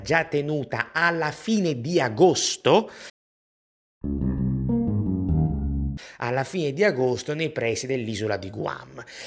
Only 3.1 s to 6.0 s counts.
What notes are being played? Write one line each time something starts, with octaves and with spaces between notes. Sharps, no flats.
C#2
C2
C2
A#3
G#2
F#2
D#2
C#2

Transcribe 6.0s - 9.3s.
alla fine di agosto nei pressi dell'isola di Guam.